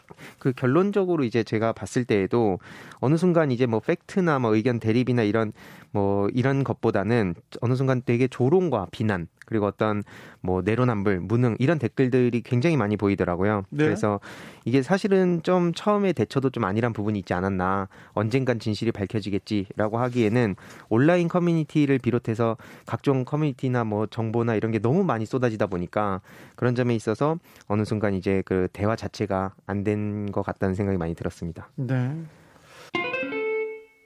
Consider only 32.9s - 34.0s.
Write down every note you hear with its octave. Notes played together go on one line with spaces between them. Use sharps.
F4
B4
C5
C#4
A4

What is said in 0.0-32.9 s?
그 결론적으로 이제 제가 봤을 때에도 어느 순간 이제 뭐 팩트나 뭐 의견 대립이나 이런 뭐 이런 것보다는 어느 순간 되게 조롱과 비난 그리고 어떤 뭐 내로남불, 무능 이런 댓글들이 굉장히 많이 보이더라고요. 네. 그래서 이게 사실은 좀 처음에 대처도 좀 아니란 부분이 있지 않았나. 언젠간 진실이 밝혀지겠지라고 하기에는 온라인 커뮤니티를 비롯해서 각종 커뮤니티나 뭐 정보나 이런 게 너무 많이 쏟아지다 보니까 그런 점에 있어서 어느 순간 이제 그 대화 자체가 안된것 같다는 생각이 많이 들었습니다. 네.